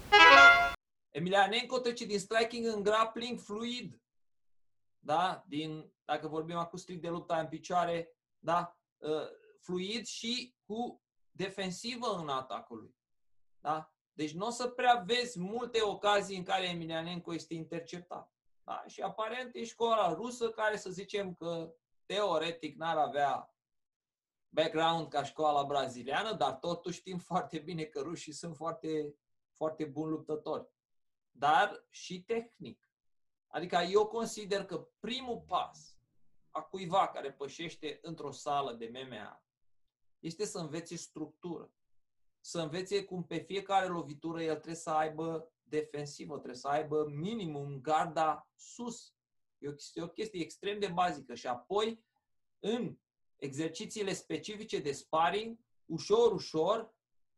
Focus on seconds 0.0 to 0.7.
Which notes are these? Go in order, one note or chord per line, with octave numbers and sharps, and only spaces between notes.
G#4
E4
B4
C#4
F5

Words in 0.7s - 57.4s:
Emilianenko trece din striking în grappling fluid. Da? Din, dacă vorbim acum strict de lupta în picioare, da? Uh, fluid și cu defensivă în atacul lui. Da? Deci nu o să prea vezi multe ocazii în care Emilianenko este interceptat. Da? Și aparent e școala rusă care să zicem că teoretic n-ar avea background ca școala braziliană, dar totuși știm foarte bine că rușii sunt foarte, foarte buni luptători. Dar și tehnic. Adică eu consider că primul pas a cuiva care pășește într-o sală de MMA este să învețe structură. Să învețe cum pe fiecare lovitură el trebuie să aibă defensivă, trebuie să aibă minimum garda sus. E o, chestie, o chestie extrem de bazică. Și apoi, în exercițiile specifice de sparring, ușor, ușor,